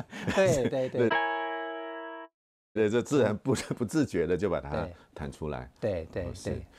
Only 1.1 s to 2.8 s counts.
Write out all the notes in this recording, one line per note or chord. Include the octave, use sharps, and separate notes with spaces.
E4 A#4 C#5 G#5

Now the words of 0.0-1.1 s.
对对对。